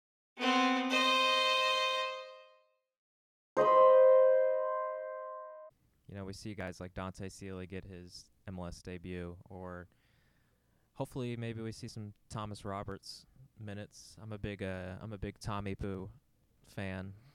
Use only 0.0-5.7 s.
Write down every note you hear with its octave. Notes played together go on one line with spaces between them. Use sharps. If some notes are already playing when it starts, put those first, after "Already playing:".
B3 C4
C5 D#5
C5 D#5 B5 C6